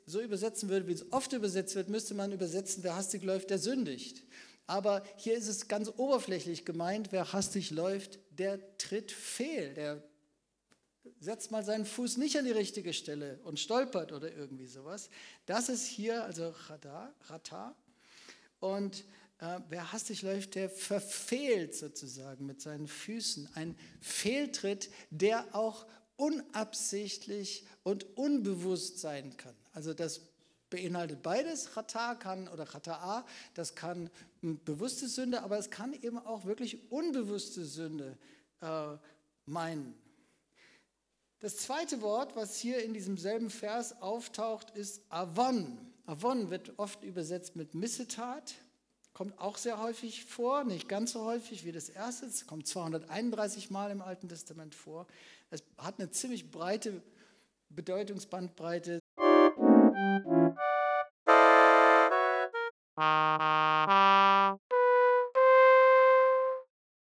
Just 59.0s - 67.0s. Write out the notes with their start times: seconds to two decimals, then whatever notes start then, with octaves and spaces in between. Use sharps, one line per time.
59.20 D#4 F4 G4 C#5 D5 C6
59.59 A3 A#3 C4 C#4 D#4 F#4
59.94 G3 G5
60.27 E3 C#4 E4 F4
60.58 D5 F#5
61.28 E4 A4 C5 D5 D#5 F5
62.10 F#4 B4 C#5 E5
62.54 A#4
62.99 D#3
63.39 D#3
63.87 G3
64.72 B4
65.37 C5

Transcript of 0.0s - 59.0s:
so übersetzen würde, wie es oft übersetzt wird, müsste man übersetzen, wer hastig läuft, der sündigt. Aber hier ist es ganz oberflächlich gemeint, wer hastig läuft, der tritt fehl, der setzt mal seinen Fuß nicht an die richtige Stelle und stolpert oder irgendwie sowas. Das ist hier, also Rata. Rata. Und äh, wer hastig läuft, der verfehlt sozusagen mit seinen Füßen. Ein Fehltritt, der auch unabsichtlich und unbewusst sein kann. Also das beinhaltet beides. Rata kann oder Rata'a, das kann bewusste Sünde, aber es kann eben auch wirklich unbewusste Sünde äh, meinen. Das zweite Wort, was hier in diesem selben Vers auftaucht, ist Avon. Avon wird oft übersetzt mit Missetat, kommt auch sehr häufig vor, nicht ganz so häufig wie das erste, es kommt 231 Mal im Alten Testament vor. Es hat eine ziemlich breite Bedeutungsbandbreite,